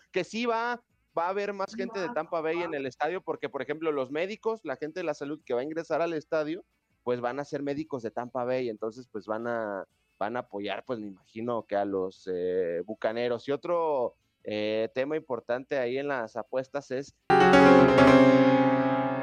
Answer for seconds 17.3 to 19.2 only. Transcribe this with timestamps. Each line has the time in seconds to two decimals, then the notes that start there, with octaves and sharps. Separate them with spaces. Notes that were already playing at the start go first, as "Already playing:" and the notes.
Already playing: C#3 F#3 F#4 G4
17.40 F#3 F#4
17.53 C#4
17.59 C#3
17.66 C4
17.79 C3
17.88 C4
17.98 C3 C#4
18.07 C4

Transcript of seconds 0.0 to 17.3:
Que sí va, va a haber más gente de Tampa Bay en el estadio, porque, por ejemplo, los médicos, la gente de la salud que va a ingresar al estadio, pues van a ser médicos de Tampa Bay, entonces pues van a, van a apoyar, pues me imagino que a los eh, bucaneros. Y otro eh, tema importante ahí en las apuestas es